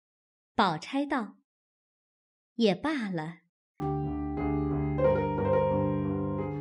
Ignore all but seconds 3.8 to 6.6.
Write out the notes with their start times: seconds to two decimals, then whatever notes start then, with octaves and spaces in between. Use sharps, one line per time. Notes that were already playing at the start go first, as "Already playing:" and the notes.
Already playing: D2 D3 G4
4.03 D2 D3
4.37 D2 D3 G#4
4.71 D2 D3
4.98 C5
5.04 G2 D3 A#4
5.15 A#4
5.38 G2 D3 A#4
5.45 C5
5.53 A#4
5.71 G2 D3
6.05 G2
6.10 D3
6.38 D3 G#4